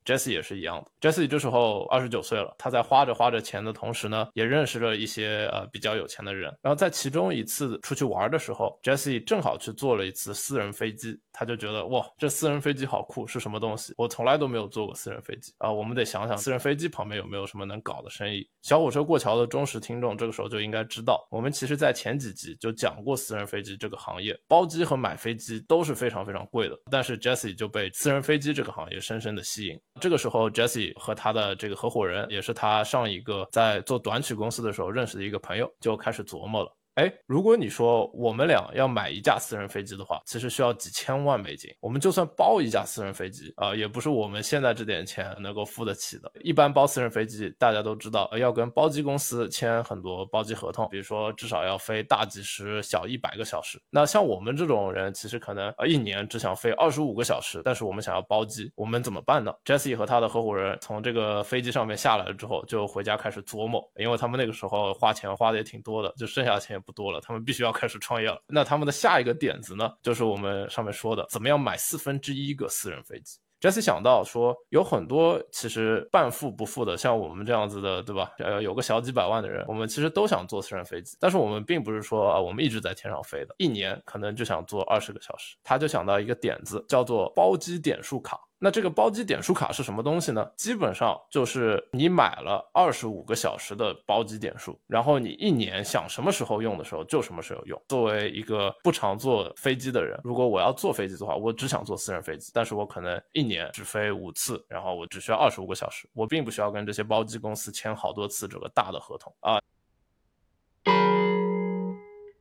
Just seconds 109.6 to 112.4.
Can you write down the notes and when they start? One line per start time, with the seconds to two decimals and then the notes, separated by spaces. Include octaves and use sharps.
110.87 F#3 G#4 A#4 A#5 B5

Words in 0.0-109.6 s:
Jesse 也是一样的，Jesse 这时候二十九岁了，他在花着花着钱的同时呢，也认识了一些呃比较有钱的人，然后在其中一次出去玩的时候。Jesse 正好去坐了一次私人飞机，他就觉得哇，这私人飞机好酷，是什么东西？我从来都没有坐过私人飞机啊！我们得想想私人飞机旁边有没有什么能搞的生意。小火车过桥的忠实听众，这个时候就应该知道，我们其实在前几集就讲过私人飞机这个行业，包机和买飞机都是非常非常贵的。但是 Jesse 就被私人飞机这个行业深深的吸引。这个时候，Jesse 和他的这个合伙人，也是他上一个在做短曲公司的时候认识的一个朋友，就开始琢磨了。哎，如果你说我们俩要买一架私人飞机的话，其实需要几千万美金。我们就算包一架私人飞机啊，也不是我们现在这点钱能够付得起的。一般包私人飞机，大家都知道要跟包机公司签很多包机合同，比如说至少要飞大几十、小一百个小时。那像我们这种人，其实可能呃一年只想飞二十五个小时，但是我们想要包机，我们怎么办呢？Jesse 和他的合伙人从这个飞机上面下来了之后，就回家开始琢磨，因为他们那个时候花钱花的也挺多的，就剩下钱。不多了，他们必须要开始创业了。那他们的下一个点子呢，就是我们上面说的，怎么样买四分之一个私人飞机。Jesse 想到说，有很多其实半富不富的，像我们这样子的，对吧？呃，有个小几百万的人，我们其实都想坐私人飞机，但是我们并不是说啊，我们一直在天上飞的，一年可能就想坐二十个小时。他就想到一个点子，叫做包机点数卡。那这个包机点数卡是什么东西呢？基本上就是你买了二十五个小时的包机点数，然后你一年想什么时候用的时候就什么时候用。作为一个不常坐飞机的人，如果我要坐飞机的话，我只想坐私人飞机，但是我可能一年只飞五次，然后我只需要二十五个小时，我并不需要跟这些包机公司签好多次这个大的合同啊。